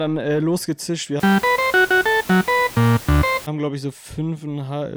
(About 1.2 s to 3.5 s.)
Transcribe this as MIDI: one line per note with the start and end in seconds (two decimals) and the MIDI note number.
1.23 1.38 55
1.43 1.55 71
1.58 1.70 72
1.74 1.84 66
1.91 2.01 66
2.06 2.20 69
2.29 2.41 54
2.48 2.67 71
2.77 2.96 46
3.08 3.22 38
3.23 3.37 72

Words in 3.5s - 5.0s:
haben, glaube ich, so fünfeinhalb